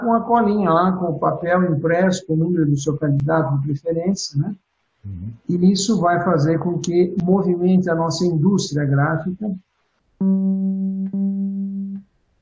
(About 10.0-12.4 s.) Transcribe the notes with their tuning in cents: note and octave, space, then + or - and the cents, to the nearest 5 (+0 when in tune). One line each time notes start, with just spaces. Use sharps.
G3 -35
G3 +0